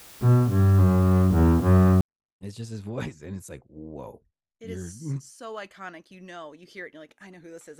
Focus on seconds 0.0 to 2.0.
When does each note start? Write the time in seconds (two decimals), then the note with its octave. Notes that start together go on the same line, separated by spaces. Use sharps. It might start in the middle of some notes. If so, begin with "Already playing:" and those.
0.22 B2
0.50 G2
0.78 F#2
1.34 E2
1.63 F#2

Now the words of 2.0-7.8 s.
It's just his voice, and it's like, whoa. It You're- is so iconic. You know, you hear it, and you're like, I know who this is.